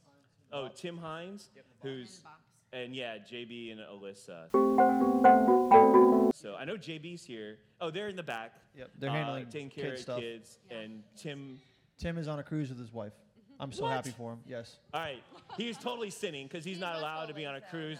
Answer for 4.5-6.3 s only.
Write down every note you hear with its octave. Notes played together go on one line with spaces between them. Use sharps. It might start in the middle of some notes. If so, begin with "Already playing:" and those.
A3 C4 G4
C5 F#5 C6
C4
B3 G4
A3 C5 F#5 C6
B3 F#4
A3 A4 D5 G5 B5
C4
B3 F#4
A3